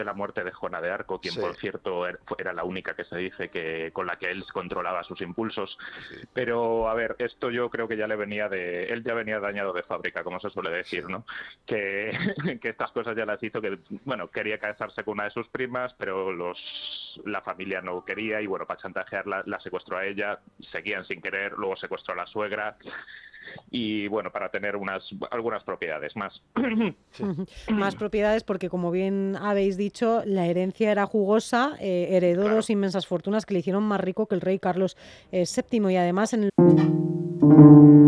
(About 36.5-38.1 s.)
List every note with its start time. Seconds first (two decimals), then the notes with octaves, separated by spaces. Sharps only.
36.58 F3
36.65 D#3
37.42 D3
37.50 D#3
37.58 D3